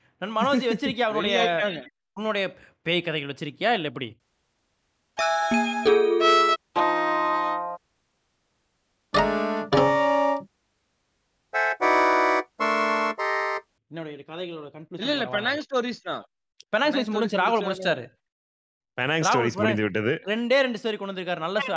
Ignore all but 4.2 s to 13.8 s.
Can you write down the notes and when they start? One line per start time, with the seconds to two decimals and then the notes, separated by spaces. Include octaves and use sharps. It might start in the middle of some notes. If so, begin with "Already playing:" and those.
5.19 E5 G#5 E6 F#6
5.51 A#3 D#7
5.86 F4 G#4 A4
6.21 E5
6.76 F3 D#4
9.15 G#3 A3 D4 D5 D#5 A#5
9.73 C#3 C4 C#4 D5 A#5
11.54 A4 C5 E5 F#5 G#5 E6
11.81 D#4 E4 F#4 B4 D5 F#5
12.60 A3 D4 A#4 C6 C#6 E6
13.19 G4 A4 D#5 A#5 C6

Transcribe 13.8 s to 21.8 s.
என்னுடைய கதைகளோட கன்க்ளூஷன் இல்ல இல்ல பெனாங் ஸ்டோரிஸ் தான். பெனாங் ஸ்டோரிஸ் முடிஞ்சு ராகுல் முடிச்சிட்டாரு. பெனாங் ஸ்டோரிஸ் முடிந்து விட்டது ரெண்டே ரெண்டு ஸ்டோரி கொண்டு வந்திருக்காரு நல்ல story.